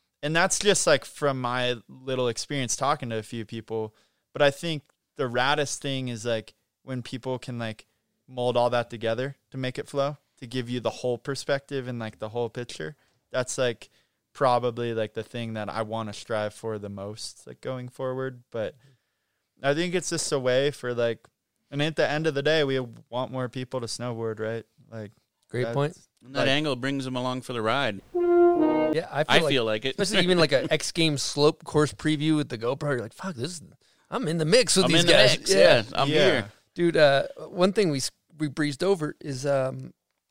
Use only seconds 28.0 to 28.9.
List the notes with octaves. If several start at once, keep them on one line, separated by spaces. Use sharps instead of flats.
F4
B2 D#3 D#4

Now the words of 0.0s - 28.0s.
And that's just like from my little experience talking to a few people. But I think the raddest thing is like when people can like mold all that together to make it flow, to give you the whole perspective and like the whole picture. That's like probably like the thing that I want to strive for the most, like going forward. But I think it's just a way for like, and at the end of the day, we want more people to snowboard, right? Like, great that's- point And that Like- angle brings them along for the ride.